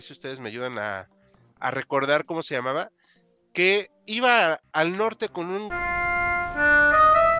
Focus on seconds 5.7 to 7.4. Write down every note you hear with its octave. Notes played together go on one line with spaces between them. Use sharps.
F4
D4
D#5
E5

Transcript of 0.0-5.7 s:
si ustedes me ayudan a, recordar cómo se llamaba, que iba al norte con un